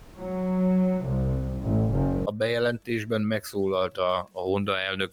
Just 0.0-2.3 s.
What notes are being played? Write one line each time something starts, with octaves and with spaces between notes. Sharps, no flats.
F#3
C2
A1
F#1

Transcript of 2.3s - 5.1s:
a bejelentésben megszólalt a, a Honda elnök